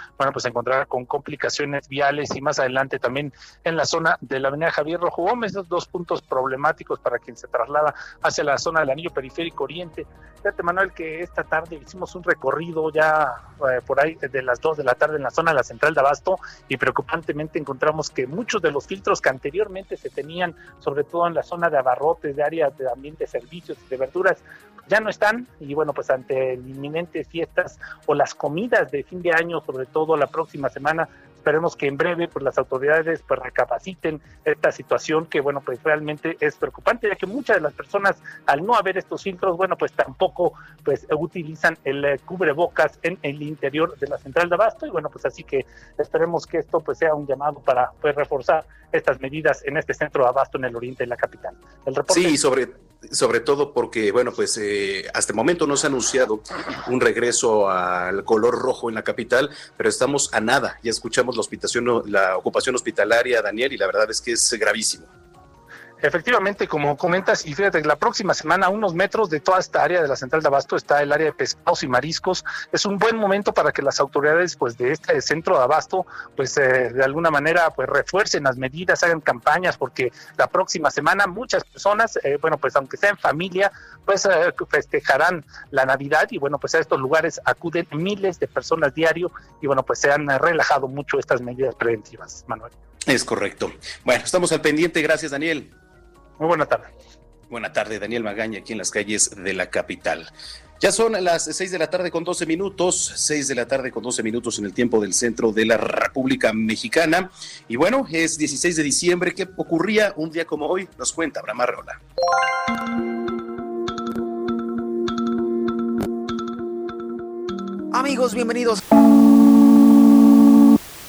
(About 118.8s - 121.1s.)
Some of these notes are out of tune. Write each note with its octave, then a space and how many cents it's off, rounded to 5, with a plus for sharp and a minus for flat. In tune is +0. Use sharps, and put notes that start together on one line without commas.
A3 +25 C#4 +30